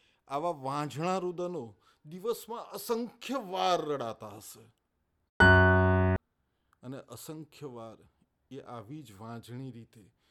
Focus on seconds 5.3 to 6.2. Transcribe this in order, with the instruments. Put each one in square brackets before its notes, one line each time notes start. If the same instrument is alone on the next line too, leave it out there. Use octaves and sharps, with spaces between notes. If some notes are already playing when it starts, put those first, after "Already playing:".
[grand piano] F#2 F#6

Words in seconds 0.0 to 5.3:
આવા વાંઝણા રુદનો દિવસમાં અસંખ્ય વાર રડાતા હશે.